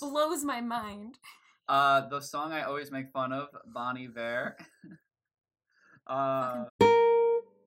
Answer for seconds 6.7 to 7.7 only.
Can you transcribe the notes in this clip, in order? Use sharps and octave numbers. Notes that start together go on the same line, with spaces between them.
A#4